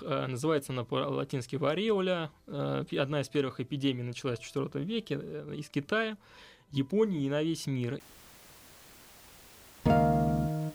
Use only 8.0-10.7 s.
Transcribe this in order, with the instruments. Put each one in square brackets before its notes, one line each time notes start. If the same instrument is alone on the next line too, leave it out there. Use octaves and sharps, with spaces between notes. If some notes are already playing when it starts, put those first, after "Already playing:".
[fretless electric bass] C#2 A#3 [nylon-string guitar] D#3 F5